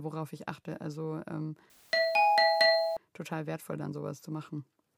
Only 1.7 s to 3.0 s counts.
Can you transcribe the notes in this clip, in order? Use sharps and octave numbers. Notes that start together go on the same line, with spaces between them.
E5
G#5
E5
E5